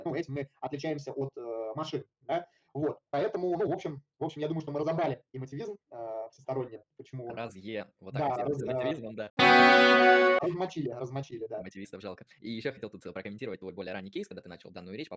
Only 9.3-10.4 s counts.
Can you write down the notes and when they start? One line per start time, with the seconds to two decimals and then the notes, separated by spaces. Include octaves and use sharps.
9.39 B3 C#4 F#4 C#5 E5 G5
9.69 F#4 C#5 F#5
9.98 F#4 C#5 F#5